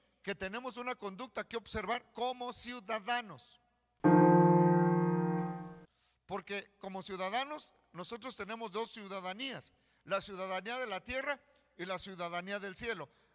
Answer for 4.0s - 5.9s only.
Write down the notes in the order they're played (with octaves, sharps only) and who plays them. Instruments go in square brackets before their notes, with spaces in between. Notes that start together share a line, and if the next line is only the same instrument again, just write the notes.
[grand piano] D#3 F3